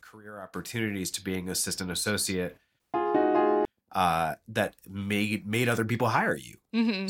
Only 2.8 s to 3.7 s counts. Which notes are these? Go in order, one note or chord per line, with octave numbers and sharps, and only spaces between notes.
F4 G#4
D#4 F#4
F4 G#4